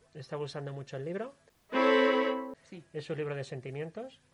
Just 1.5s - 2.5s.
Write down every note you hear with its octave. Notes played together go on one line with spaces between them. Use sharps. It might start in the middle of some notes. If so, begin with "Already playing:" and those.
C4 E4 A4 C#5 B5